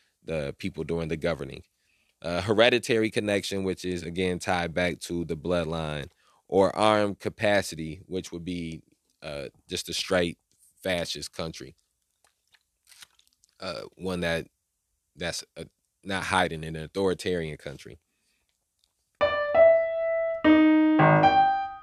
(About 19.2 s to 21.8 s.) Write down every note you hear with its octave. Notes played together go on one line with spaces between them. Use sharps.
D5
E5
D#4
G#1
G5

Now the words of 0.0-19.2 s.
the people doing the governing. Uh, hereditary connection, which is again tied back to the bloodline, or armed capacity, which would be uh, just a straight fascist country. Uh, one that that's a, not hiding in an authoritarian country.